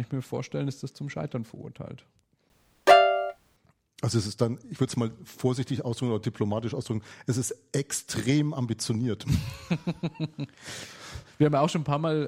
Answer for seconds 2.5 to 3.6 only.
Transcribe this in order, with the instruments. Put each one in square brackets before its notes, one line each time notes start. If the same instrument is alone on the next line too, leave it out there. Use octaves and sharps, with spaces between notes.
[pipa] G4 D5 E5 F5